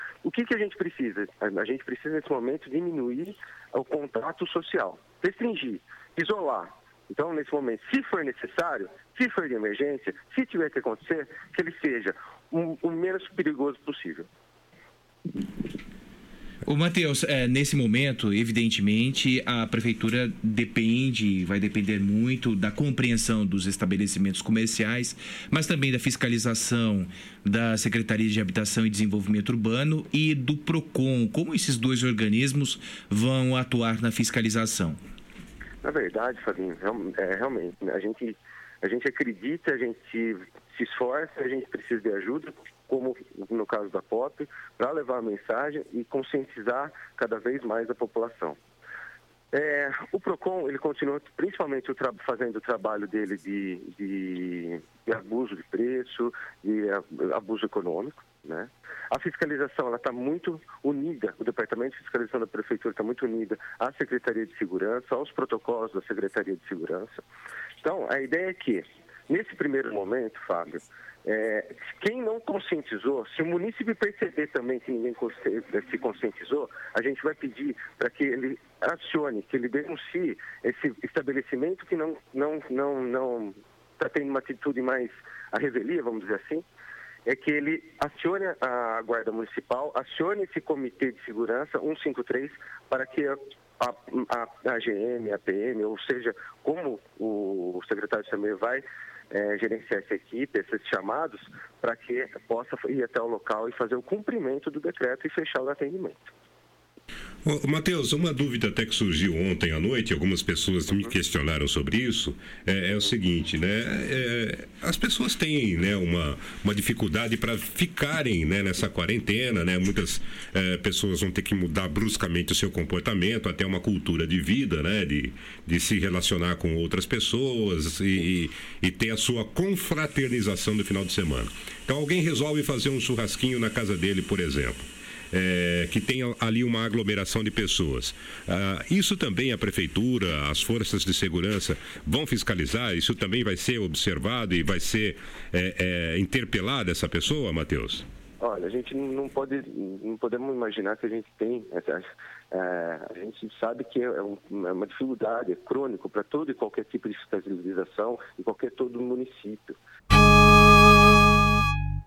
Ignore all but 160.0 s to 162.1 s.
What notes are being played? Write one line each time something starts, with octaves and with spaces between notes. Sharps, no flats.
G1 D3 G#3 G#5 D6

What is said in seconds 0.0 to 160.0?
O que, que a gente precisa? A gente precisa, nesse momento, diminuir o contato social, restringir, isolar. Então, nesse momento, se for necessário, se for de emergência, se tiver que acontecer, que ele seja o, o menos perigoso possível. Ô Matheus, é, nesse momento, evidentemente, a prefeitura depende, vai depender muito da compreensão dos estabelecimentos comerciais, mas também da fiscalização da Secretaria de Habitação e Desenvolvimento Urbano e do PROCON. Como esses dois organismos vão atuar na fiscalização? Na verdade, Fabinho, é, realmente, né, a gente, a gente acredita, a gente se esforça, a gente precisa de ajuda, como no caso da POP, para levar a mensagem e conscientizar cada vez mais a população. É, o PROCON, ele continua principalmente o fazendo o trabalho dele de, de- de abuso de preço, de abuso econômico, né? A fiscalização, está muito unida, o Departamento de Fiscalização da Prefeitura está muito unida à Secretaria de Segurança, aos protocolos da Secretaria de Segurança. Então, a ideia é que, nesse primeiro momento, Fábio, é, quem não conscientizou, se o município perceber também que ninguém se conscientizou, a gente vai pedir para que ele acione, que ele denuncie esse estabelecimento que não não não não está tendo uma atitude mais a revelia, vamos dizer assim, é que ele acione a guarda municipal, acione esse comitê de segurança 153 para que a, a, a, GM, a PM, ou seja, como o secretário Samir vai eh, gerenciar essa equipe, esses chamados, para que possa ir até o local e fazer o cumprimento do decreto e fechar o atendimento. Matheus, uma dúvida até que surgiu ontem à noite, algumas pessoas me questionaram sobre isso, é, é o seguinte, né? é, as pessoas têm né, uma, uma dificuldade para ficarem né, nessa quarentena, né? Muitas é, pessoas vão ter que mudar bruscamente o seu comportamento, até uma cultura de vida, né? De, de se relacionar com outras pessoas e, e, e ter a sua confraternização no final de semana. Então alguém resolve fazer um churrasquinho na casa dele, por exemplo é, que tenha ali uma aglomeração de pessoas. Ah, isso também a prefeitura, as forças de segurança vão fiscalizar? Isso também vai ser observado e vai ser é, é, interpelada essa pessoa, Matheus? Olha, a gente não pode, não podemos imaginar que a gente tem, é, a gente sabe que é, um- é uma dificuldade, é crônico para todo e qualquer tipo de fiscalização em qualquer todo município.